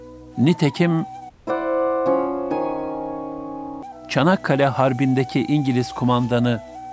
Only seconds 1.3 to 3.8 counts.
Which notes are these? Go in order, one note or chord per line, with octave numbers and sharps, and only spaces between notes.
E4 C5 D5 F#5
F3 C#4
D#3 C#5 G#5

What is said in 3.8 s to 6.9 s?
Çanakkale Harbi'ndeki İngiliz kumandanı